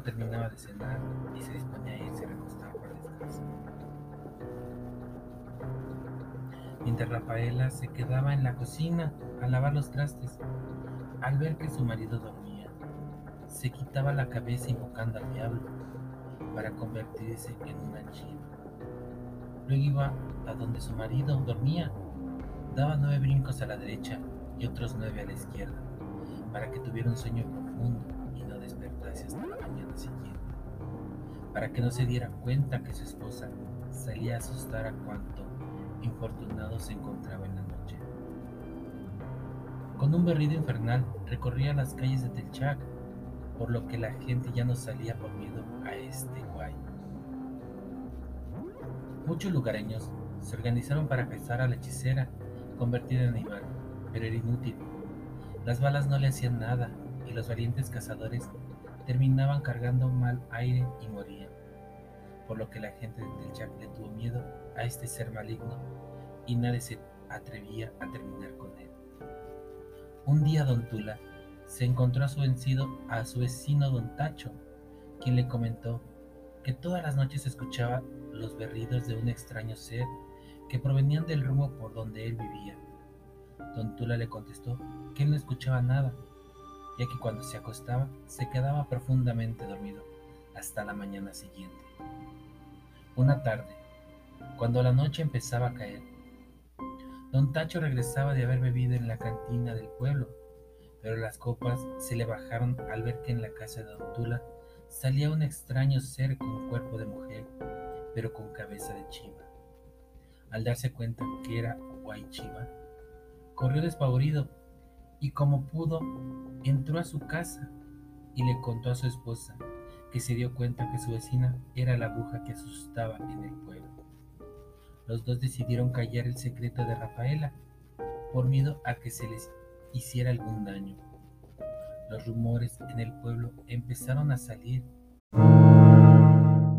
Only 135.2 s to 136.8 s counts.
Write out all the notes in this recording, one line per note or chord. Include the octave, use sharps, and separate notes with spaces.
A2 D#3